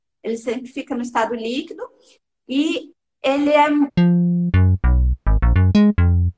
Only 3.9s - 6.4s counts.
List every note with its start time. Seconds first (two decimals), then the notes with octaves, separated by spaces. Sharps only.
3.97 F3
4.54 F#2
4.84 B1
5.27 G#1
5.42 A#1
5.56 F#2
5.75 G#3
5.98 F2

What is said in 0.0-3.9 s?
ele sempre fica no estado líquido. E ele é,